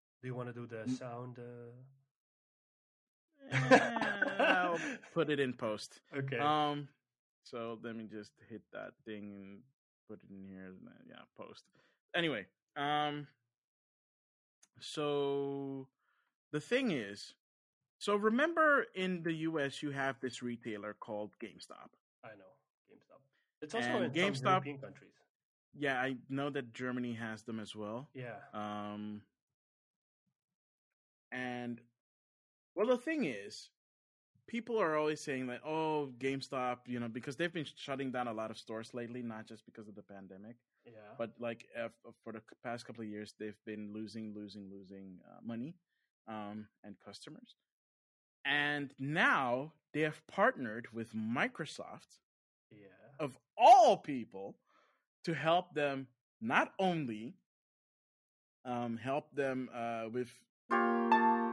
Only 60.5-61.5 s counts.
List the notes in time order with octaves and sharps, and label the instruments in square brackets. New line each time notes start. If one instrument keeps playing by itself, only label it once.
[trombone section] A#3 [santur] F4 G4 C#5
[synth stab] A5 [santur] C#6 D#6